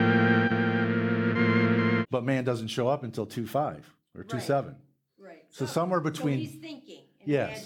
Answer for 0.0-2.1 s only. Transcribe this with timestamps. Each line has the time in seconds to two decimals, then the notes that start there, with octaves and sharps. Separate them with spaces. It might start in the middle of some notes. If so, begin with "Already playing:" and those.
Already playing: A2 F3 A#3 G5
0.50 A2 F3 A#3
1.35 A2 F3 A#3 C6
1.78 C6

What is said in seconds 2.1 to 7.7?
But man doesn't show up until 25 or 27. Right. So somewhere between- So he's thinking and Yes.